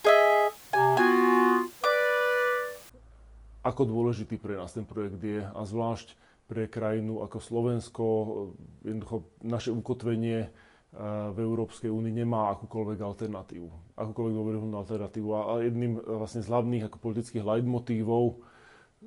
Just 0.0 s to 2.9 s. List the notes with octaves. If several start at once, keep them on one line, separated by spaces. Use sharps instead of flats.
G#4 D#5 E5
C3 G#5
B3 F4 F#4 G#5
B4 D5 D6